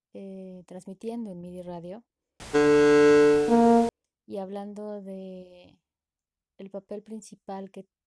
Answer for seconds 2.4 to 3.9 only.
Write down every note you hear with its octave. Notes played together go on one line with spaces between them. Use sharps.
D3
A#3